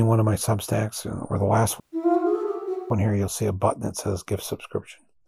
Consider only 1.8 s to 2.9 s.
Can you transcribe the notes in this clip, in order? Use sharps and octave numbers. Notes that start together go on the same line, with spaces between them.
E4
F4
F#4
G#4
A4
G4
F#4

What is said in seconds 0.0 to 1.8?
one of my Substacks or the last